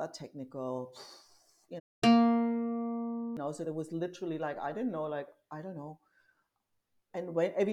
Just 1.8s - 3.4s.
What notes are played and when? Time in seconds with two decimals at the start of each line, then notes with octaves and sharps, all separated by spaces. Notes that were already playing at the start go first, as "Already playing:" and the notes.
2.03 A#3